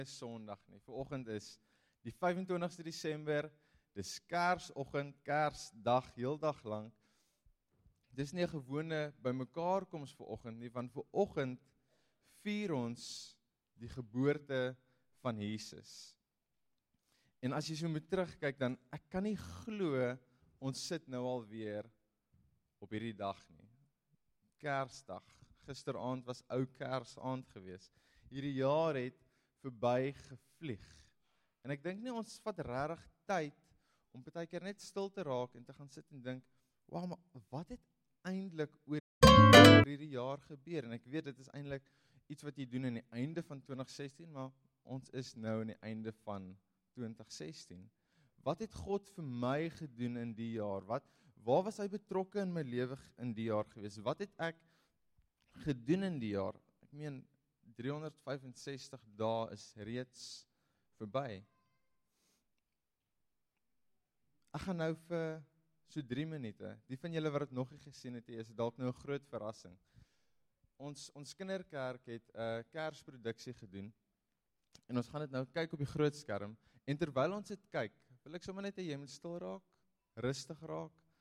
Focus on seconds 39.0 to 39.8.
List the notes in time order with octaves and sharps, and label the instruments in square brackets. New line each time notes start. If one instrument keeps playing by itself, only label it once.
[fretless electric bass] D2 F#3 A3 [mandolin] C#4 C5
[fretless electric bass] G#2 A3 D4
[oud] D3 B3 [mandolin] F4 D5
[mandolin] E4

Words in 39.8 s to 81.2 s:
hierdie jaar gebeur?" En ek weet dit is eintlik iets wat jy doen aan die einde van 2016, maar ons is nou aan die einde van 2016. Wat het God vir my gedoen in die jaar? Wat waar was hy betrokke in my lewe in die jaar gewees? Wat het ek gedoen in die jaar? Ek meen 365 dae is reeds verby. Ek gaan nou vir so 3 minute. Die van julle wat dit nog nie gesien het, is dalk nou 'n groot verrassing. Ons ons kinderkerk het 'n uh, Kersproduksie gedoen. En ons gaan dit nou kyk op die groot skerm en terwyl ons dit kyk, wil ek sommer net hê jy moet stil raak, rustig raak,